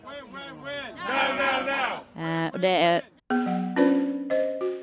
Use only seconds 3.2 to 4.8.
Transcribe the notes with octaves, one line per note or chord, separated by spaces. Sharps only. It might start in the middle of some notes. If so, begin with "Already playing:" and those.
B3 G#4
F#3 F#5
C#4 D4 F4 B4 C5 D5
C5 D#5
F#4